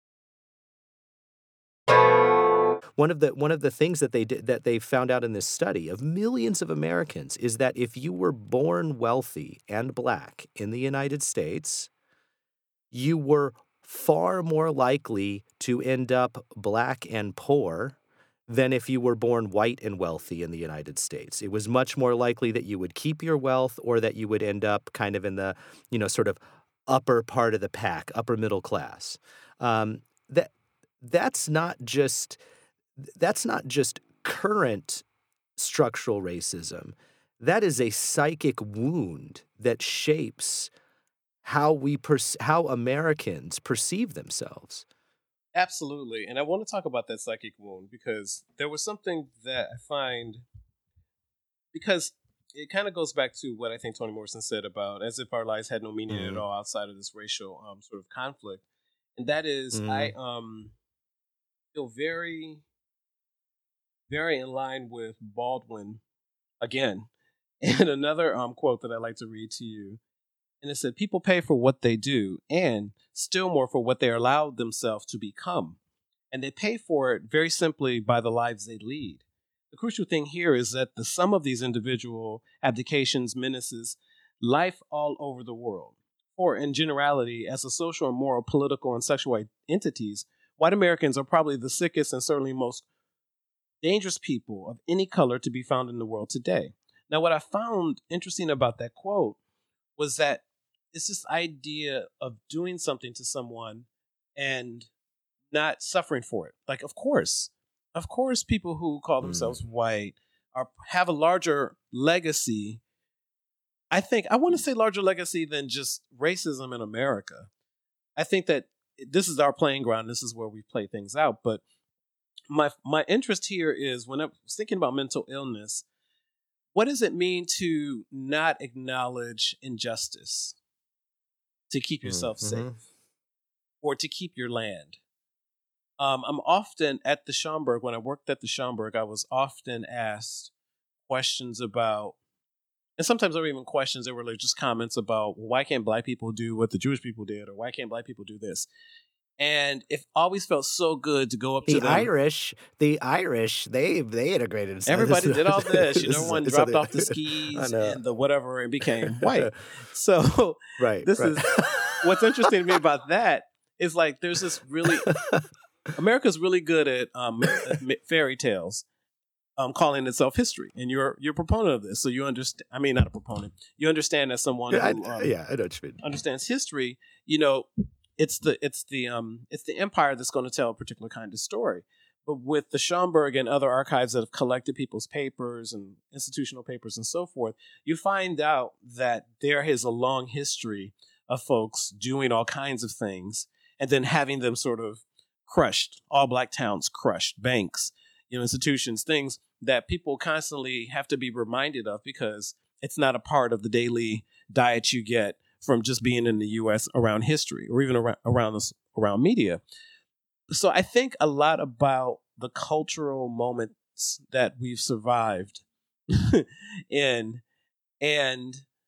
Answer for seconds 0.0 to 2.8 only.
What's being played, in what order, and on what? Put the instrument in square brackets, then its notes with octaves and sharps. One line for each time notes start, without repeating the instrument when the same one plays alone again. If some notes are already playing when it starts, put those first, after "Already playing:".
[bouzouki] B2 F3 A3 B3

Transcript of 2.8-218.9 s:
One of the one of the things that they did that they found out in this study of millions of Americans is that if you were born wealthy and black in the United States, you were far more likely to end up black and poor than if you were born white and wealthy in the United States. It was much more likely that you would keep your wealth or that you would end up kind of in the, you know, sort of upper part of the pack, upper middle class. Um, that that's not just that's not just current structural racism. That is a psychic wound that shapes how we perce- how Americans perceive themselves. Absolutely. And I want to talk about that psychic wound because there was something that I find because it kind of goes back to what I think Toni Morrison said about as if our lives had no meaning Mhm. at all outside of this racial um, sort of conflict. And that is, Mhm. I um feel very, very in line with Baldwin again. And another um quote that I like to read to you. And it said, People pay for what they do, and still more for what they allow themselves to become. And they pay for it very simply by the lives they lead. The crucial thing here is that the sum of these individual abdications menaces life all over the world. Or, in generality, as a social and moral, political, and sexual entities, white Americans are probably the sickest and certainly most dangerous people of any color to be found in the world today. Now, what I found interesting about that quote was that it's this idea of doing something to someone and not suffering for it. Like, of course, of course, people who call Mm. themselves white are have a larger legacy. I think I want to say larger legacy than just racism in America. I think that this is our playing ground. This is where we play things out. But my my interest here is when I was thinking about mental illness, what does it mean to not acknowledge injustice? To keep yourself mm-hmm. safe or to keep your land. Um, I'm often at the Schomburg, when I worked at the Schomburg, I was often asked questions about, and sometimes there were even questions that were like just comments about, well, why can't black people do what the Jewish people did, or why can't black people do this? And it always felt so good to go up the to the Irish. The Irish, they they integrated. Everybody did all this. You know, one dropped off the skis and the whatever and became white. So right, this right. is what's interesting to me about that is like there's this really America's really good at um, fairy tales. Um, calling itself history, and you're you're a proponent of this, so you understand. I mean, not a proponent. You understand as someone yeah, who um, yeah, I know what you mean. understands history. You know, it's the it's the um it's the empire that's going to tell a particular kind of story. But with the Schomburg and other archives that have collected people's papers and institutional papers and so forth, you find out that there is a long history of folks doing all kinds of things and then having them sort of crushed, all black towns crushed, banks, you know, institutions, things that people constantly have to be reminded of because it's not a part of the daily diet you get from just being in the U.S. around history or even around around this, around media. So I think a lot about the cultural moments that we've survived in, and